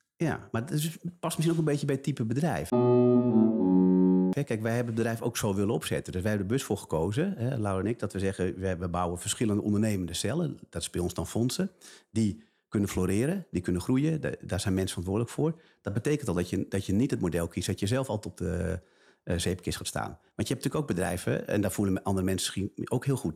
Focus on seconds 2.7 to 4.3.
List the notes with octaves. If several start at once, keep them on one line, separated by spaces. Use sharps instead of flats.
B2
B2
A2
F#2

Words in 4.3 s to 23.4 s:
Hè? Kijk, wij hebben het bedrijf ook zo willen opzetten. Dus wij hebben er bus voor gekozen, hè, Laura en ik, dat we zeggen, we bouwen verschillende ondernemende cellen. Dat is bij ons dan fondsen. Die kunnen floreren, die kunnen groeien. Daar zijn mensen verantwoordelijk voor. Dat betekent al dat je, dat je niet het model kiest dat je zelf altijd op de uh, zeepkist gaat staan. Want je hebt natuurlijk ook bedrijven, en daar voelen andere mensen misschien ook heel goed